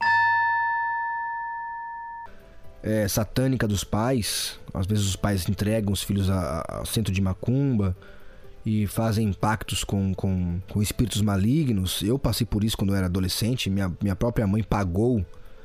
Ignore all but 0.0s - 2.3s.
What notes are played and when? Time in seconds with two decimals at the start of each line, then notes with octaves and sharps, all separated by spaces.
0.01 A#5 A6